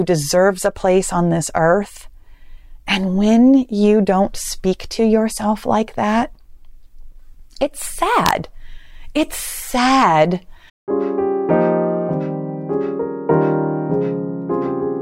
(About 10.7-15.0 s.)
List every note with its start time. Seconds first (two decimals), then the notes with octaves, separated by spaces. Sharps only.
10.88 G3 C#4 F4 G#4
11.18 G4
11.49 F3 A#3 D#4 G4
12.09 D#3 G3 C4
12.69 G3 C#4 F4 G#4
12.99 A#4
13.29 D#3 G3 C#4 F4 A#4
13.89 C#3 F3 G#3
14.49 C#3 G3 C4 F4 G#4
14.64 G4
14.80 G#4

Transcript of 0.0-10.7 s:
deserves a place on this earth. And when you don't speak to yourself like that, it's sad. It's sad